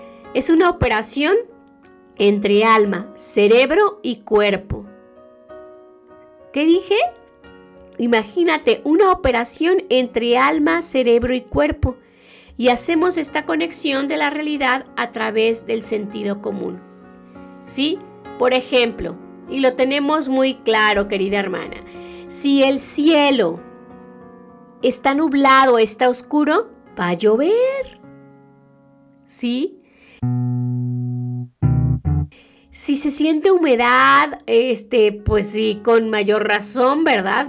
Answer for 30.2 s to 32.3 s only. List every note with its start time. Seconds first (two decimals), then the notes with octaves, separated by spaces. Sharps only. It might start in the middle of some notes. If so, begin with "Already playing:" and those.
30.23 B2
31.63 C#2 B2 D#3
32.05 E2 D3